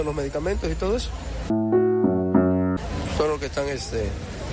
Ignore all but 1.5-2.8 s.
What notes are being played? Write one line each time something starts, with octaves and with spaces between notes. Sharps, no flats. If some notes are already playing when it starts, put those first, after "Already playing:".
Already playing: A2
F#4
F#2
F#2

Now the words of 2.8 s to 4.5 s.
Son lo que están, este,